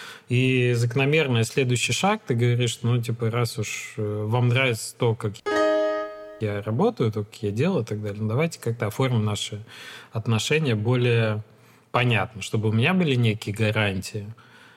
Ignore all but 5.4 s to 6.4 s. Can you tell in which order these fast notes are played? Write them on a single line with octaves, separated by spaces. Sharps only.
G#4 D#4 D#5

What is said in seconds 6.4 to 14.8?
я работаю, то, как я делаю и так далее, ну, давайте как-то оформим наши отношения более понятно, чтобы у меня были некие гарантии,